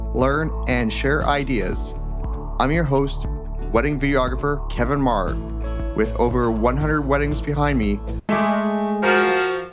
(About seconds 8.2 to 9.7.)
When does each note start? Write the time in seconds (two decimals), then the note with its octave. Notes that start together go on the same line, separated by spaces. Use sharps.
8.29 G#3 A3 E5 D6
9.03 F3 F#4 A#4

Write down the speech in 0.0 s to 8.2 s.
learn, and share ideas. I'm your host, wedding videographer Kevin Marr. With over 100 weddings behind me,